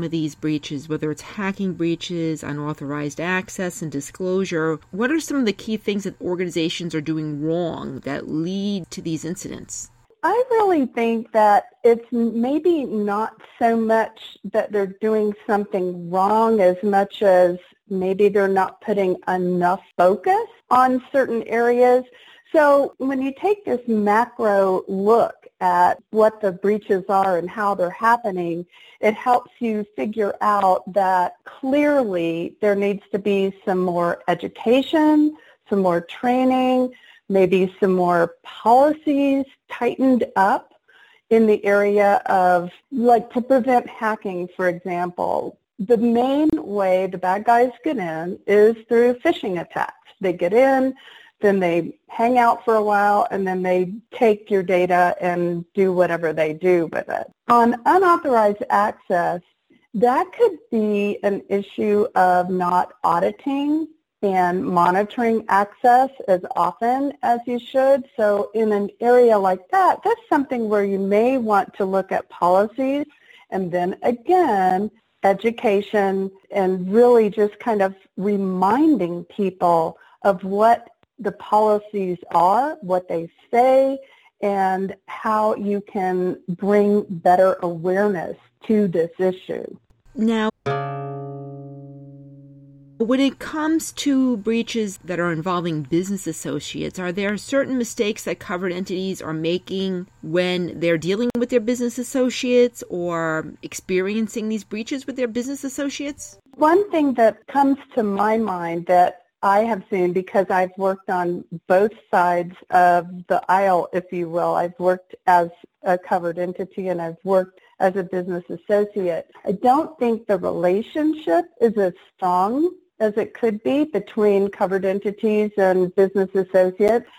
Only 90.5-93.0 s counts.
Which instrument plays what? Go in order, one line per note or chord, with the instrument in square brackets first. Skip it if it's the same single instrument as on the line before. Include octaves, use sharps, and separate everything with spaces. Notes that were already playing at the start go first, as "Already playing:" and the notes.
[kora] C#3 D4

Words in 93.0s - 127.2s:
when it comes to breaches that are involving business associates, are there certain mistakes that covered entities are making when they're dealing with their business associates or experiencing these breaches with their business associates? One thing that comes to my mind that I have seen because I've worked on both sides of the aisle, if you will. I've worked as a covered entity and I've worked as a business associate. I don't think the relationship is as strong as it could be between covered entities and business associates.